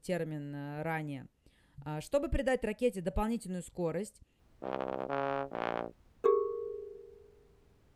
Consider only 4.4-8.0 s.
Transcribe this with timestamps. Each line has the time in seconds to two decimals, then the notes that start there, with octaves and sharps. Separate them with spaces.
4.63 C2
5.09 C#3
5.51 A#1
6.24 G4 G#4 A#4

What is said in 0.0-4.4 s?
термин а, ранее. А, чтобы придать ракете дополнительную скорость,